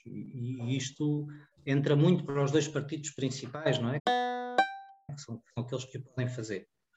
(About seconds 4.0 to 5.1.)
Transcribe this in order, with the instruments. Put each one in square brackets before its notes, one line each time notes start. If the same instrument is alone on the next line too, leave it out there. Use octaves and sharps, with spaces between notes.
[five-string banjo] B3
G5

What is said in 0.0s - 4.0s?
E, isto entra muito para os dois partidos principais, não é?